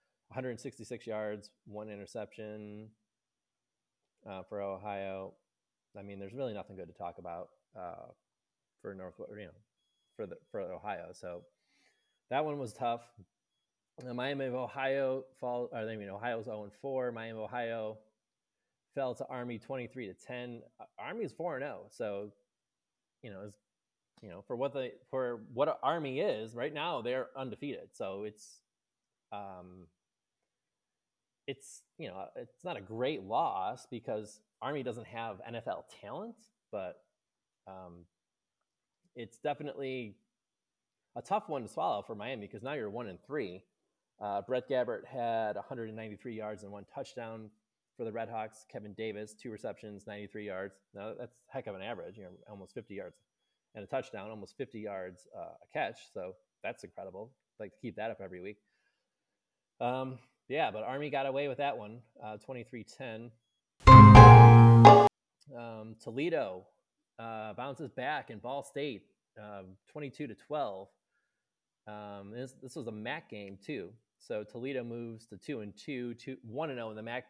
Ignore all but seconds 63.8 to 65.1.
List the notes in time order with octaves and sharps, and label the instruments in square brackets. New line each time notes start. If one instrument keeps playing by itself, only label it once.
[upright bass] G#2 C3 [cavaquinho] C5
[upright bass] A#2 [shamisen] D3 G#4 C5 [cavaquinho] G5 G#5
[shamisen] G#4 C#5 D5